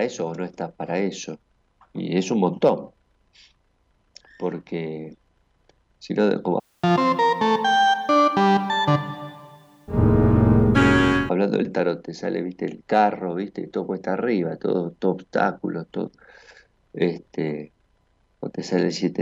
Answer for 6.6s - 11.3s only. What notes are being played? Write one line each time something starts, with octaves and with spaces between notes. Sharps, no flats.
F3
C4
A#4
A3
G5
D4
G3
A5
D3
F1 D#2 A2 G#3 A#3
F#2 C#3 C#4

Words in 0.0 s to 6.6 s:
eso o no estás para eso? Y es un montón. Porque si no, como